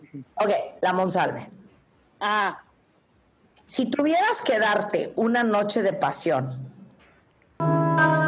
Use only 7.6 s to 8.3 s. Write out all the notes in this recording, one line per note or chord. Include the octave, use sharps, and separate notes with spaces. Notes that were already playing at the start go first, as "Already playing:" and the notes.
Already playing: D#2 C#3 A#3 D4 E4
D#4